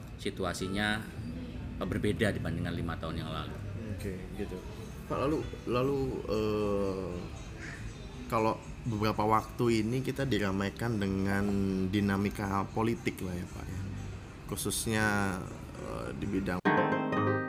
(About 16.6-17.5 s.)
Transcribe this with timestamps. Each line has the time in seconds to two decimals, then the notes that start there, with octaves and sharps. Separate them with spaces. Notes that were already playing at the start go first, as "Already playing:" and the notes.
16.65 D3 D#3 G#3 A3
16.77 C4
16.92 C5
17.12 G#2 D#5
17.27 G4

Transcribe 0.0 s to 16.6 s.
situasinya berbeda dibandingkan lima tahun yang lalu. Oke, gitu. Pak lalu lalu eh, kalau beberapa waktu ini kita diramaikan dengan dinamika politik lah ya Pak ya. Khususnya eh, di bidang